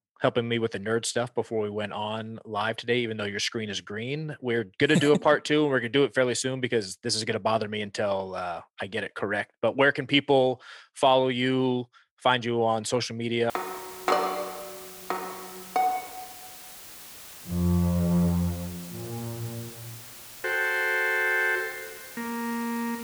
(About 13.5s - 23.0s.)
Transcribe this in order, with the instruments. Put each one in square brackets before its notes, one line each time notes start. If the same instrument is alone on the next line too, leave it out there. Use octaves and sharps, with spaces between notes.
[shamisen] F#3
F#3 G#4 D5
F#3
F#5
[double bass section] F2
A#2
[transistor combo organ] F#4 A4 C5 G5
A#3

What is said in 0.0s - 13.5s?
helping me with the nerd stuff before we went on live today, even though your screen is green. We're going to do a part two and we're going to do it fairly soon because this is going to bother me until uh, I get it correct. But where can people follow you, find you on social media?